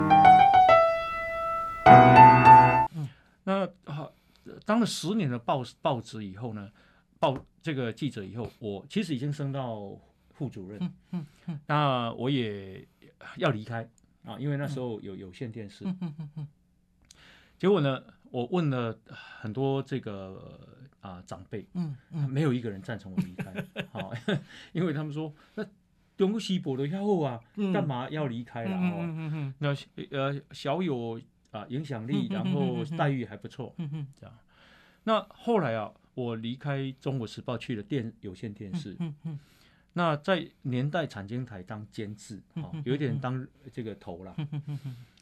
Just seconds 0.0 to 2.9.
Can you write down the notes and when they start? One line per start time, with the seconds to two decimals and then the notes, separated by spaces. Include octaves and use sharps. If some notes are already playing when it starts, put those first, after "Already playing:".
Already playing: G2 D#3
0.10 G5
0.25 F#5
0.39 G5
0.54 F#5
0.69 E5
1.86 C2 B2 F#5
2.16 A5
2.45 A5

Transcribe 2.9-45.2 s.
嗯，那好，当了十年的报报纸以后呢，报这个记者以后，我其实已经升到副主任。嗯嗯嗯。那我也要离开啊，因为那时候有有线电视。嗯嗯嗯嗯。结果呢，我问了很多这个啊、呃、长辈，嗯，嗯，没有一个人赞成我离开， 好，因为他们说那东西博的要啊，干嘛要离开了？哦、嗯嗯嗯，那呃小有啊、呃、影响力，然后待遇还不错，嗯嗯，这样。那后来啊，我离开中国时报去了电有线电视，嗯嗯，那在年代产经台当监制，啊，有一点当这个头了，嗯嗯嗯，